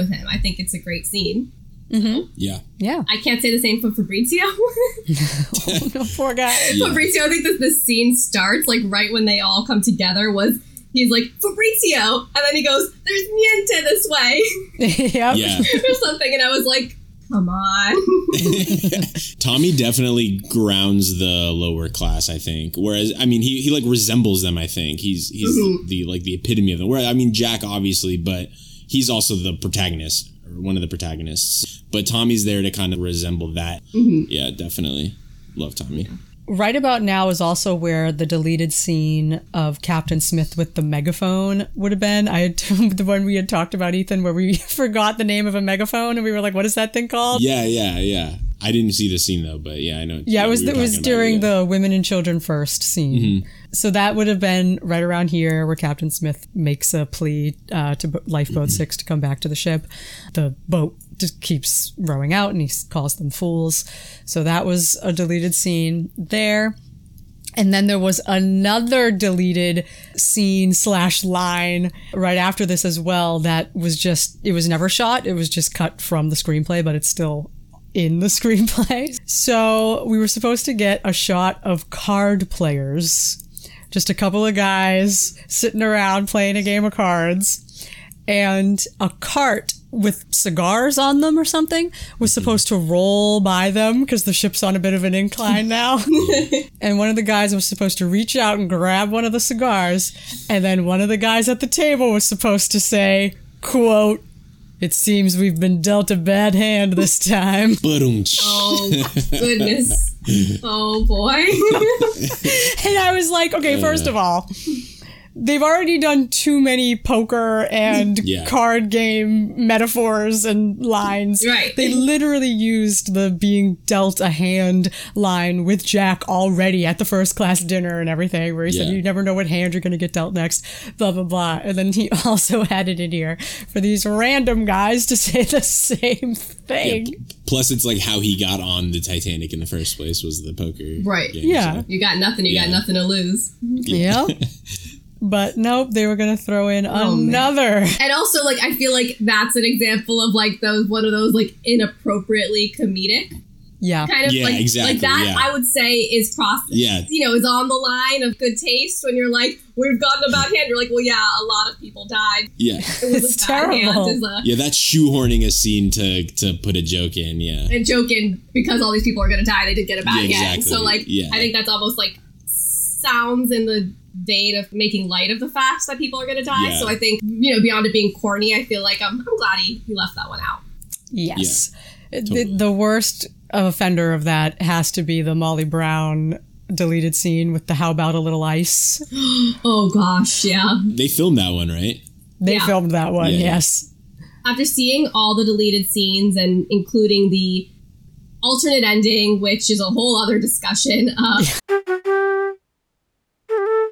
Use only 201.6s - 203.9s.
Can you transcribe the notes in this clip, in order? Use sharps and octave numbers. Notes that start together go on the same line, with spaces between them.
G4
F#4
G4
A4
G4
A4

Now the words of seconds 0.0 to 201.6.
with him, I think it's a great scene. Mm-hmm. Yeah. Yeah. I can't say the same for Fabrizio. Oh, no, poor guy. Yeah. Fabrizio, I think this this scene starts like right when they all come together. Was he's like Fabrizio, and then he goes, "There's niente this way," yep. Yeah. or something, and I was like, "Come on." Tommy definitely grounds the lower class, I think. Whereas, I mean, he, he like resembles them. I think he's he's mm-hmm. the like the epitome of them. Where I mean, Jack obviously, but he's also the protagonist or one of the protagonists. But Tommy's there to kind of resemble that. Mm-hmm. Yeah, definitely love Tommy. Right about now is also where the deleted scene of Captain Smith with the megaphone would have been. I had the one we had talked about, Ethan, where we forgot the name of a megaphone and we were like, what is that thing called? Yeah, yeah, yeah. I didn't see the scene though, but yeah, I know. Yeah, it was we it was during yeah. Mm-hmm. the women and children first scene. So that would have been right around here where Captain Smith makes a plea uh, to Lifeboat Mm-hmm. Six to come back to the ship. The boat just keeps rowing out, and he calls them fools. So that was a deleted scene there. And then there was another deleted scene slash line right after this as well that was just, it was never shot. It was just cut from the screenplay, but it's still in the screenplay. So we were supposed to get a shot of card players, just a couple of guys sitting around playing a game of cards, and a cart with cigars on them or something was supposed to roll by them because the ship's on a bit of an incline now. and one of the guys was supposed to reach out and grab one of the cigars. And then one of the guys at the table was supposed to say, quote, it seems we've been dealt a bad hand this time. Oh goodness. oh boy. And I was like, okay, first of all, they've already done too many poker and Yeah. card game metaphors and lines. Right. They literally used the being dealt a hand line with Jack already at the first class dinner and everything, where he said, You never know what hand you're going to get dealt next, blah, blah, blah. And then he also had it in here for these random guys to say the same thing. Plus, it's like how he got on the Titanic in the first place was the poker. Right. game, Yeah. so- You got nothing. You got nothing to lose. Yep. But nope, they were going to throw in Oh, man. another. And also, like, I feel like that's an example of like those one of those like inappropriately comedic Yeah. kind of Yeah, like exactly, like that. yeah. I would say is cross. Yeah. you know, is on the line of good taste when you're like, we've gotten a bad hand. You're like, well, yeah, a lot of people died. Yeah. It was It's a bad terrible. hand. Is a, Yeah, that's shoehorning a scene to to put a joke in. Yeah. and joking because all these people are going to die. They did get a bad Yeah, hand. So like, Yeah. I think that's almost like sounds in the vein of making light of the fact that people are going to die. Yeah. So I think you know, beyond it being corny, I feel like I'm, I'm glad he, he left that one out. Yes. The, totally. the worst offender of that has to be the Molly Brown deleted scene with the How About a Little Ice. Oh gosh, yeah. They filmed that one, right? They Yeah. filmed that one, Yeah. yes. after seeing all the deleted scenes and including the alternate ending, which is a whole other discussion uh,